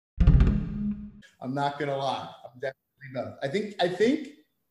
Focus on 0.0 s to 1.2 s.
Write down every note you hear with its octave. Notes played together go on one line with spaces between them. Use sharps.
F3
C#3
C3
F#3
G#3